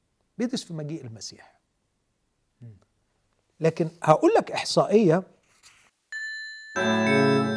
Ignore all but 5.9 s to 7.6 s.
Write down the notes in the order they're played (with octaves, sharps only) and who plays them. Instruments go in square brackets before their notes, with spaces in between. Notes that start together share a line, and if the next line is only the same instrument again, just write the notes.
[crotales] A6
[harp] F#2 A2 [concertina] E4 E6 [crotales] G6
[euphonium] C#3 [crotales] C#7